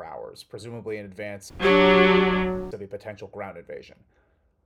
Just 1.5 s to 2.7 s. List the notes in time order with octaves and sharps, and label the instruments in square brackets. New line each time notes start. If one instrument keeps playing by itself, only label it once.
[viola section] F#3 D4 [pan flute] G4